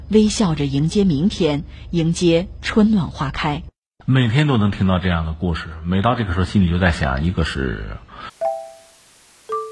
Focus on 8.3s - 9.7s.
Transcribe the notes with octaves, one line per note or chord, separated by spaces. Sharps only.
E5 G5
A4 D6